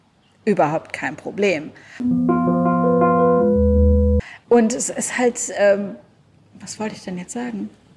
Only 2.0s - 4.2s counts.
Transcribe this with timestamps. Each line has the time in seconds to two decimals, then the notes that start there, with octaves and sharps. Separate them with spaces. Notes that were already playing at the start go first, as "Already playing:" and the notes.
Already playing: B3
2.11 F3
2.29 F4
2.47 F3
2.65 F4
2.84 B4
3.01 F4
3.19 B4
3.38 G#3
3.55 D#2
3.74 D#2
3.92 D#2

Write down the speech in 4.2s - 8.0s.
Und es ist halt, ähm, was wollte ich denn jetzt sagen?